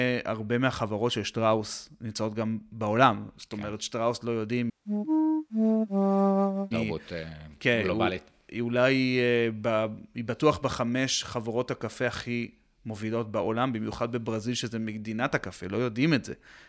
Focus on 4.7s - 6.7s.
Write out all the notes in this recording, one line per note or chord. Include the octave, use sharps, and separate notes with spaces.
G#3
D#4
A3
G3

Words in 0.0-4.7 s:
הרבה מהחברות של שטראוס נמצאות גם בעולם. זאת אומרת, כן. שטראוס לא יודעים...